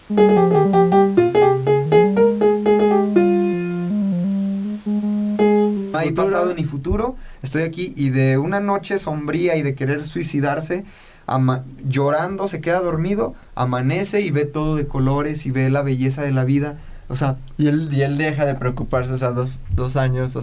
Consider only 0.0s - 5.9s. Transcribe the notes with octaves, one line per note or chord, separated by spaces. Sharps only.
G#3
G3 G#4
G#4
F3 G4
G#4
D#3 G4
G3
F3 G4
G3 G4
A#2 F4
C3
G#4
G4
C#3 G#4
D#3
G#4
F3
G3
A#4
G#3
G#4
G#4
G#4
G4
G3 F4
F3
G#3
G3
F3
G3
G#3
G#3
G#3
G#3 G#4
G3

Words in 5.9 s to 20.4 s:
hay futuro". pasado ni futuro, estoy aquí y de una noche sombría y de querer suicidarse, ama- llorando, se queda dormido, amanece y ve todo de colores y ve la belleza de la vida. O sea, Y él, y él deja de preocuparse, o sea, dos, dos años, o